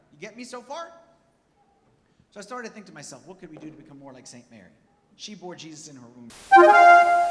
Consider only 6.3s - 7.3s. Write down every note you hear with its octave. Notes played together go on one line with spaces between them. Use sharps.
G5
F4
D#5
G#4
F5